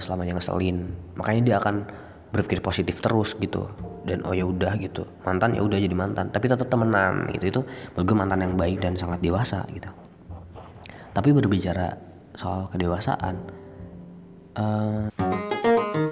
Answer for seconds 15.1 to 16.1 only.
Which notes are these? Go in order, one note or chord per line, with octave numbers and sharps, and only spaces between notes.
F#2
G#3
G#4
A#3
G#3
D#3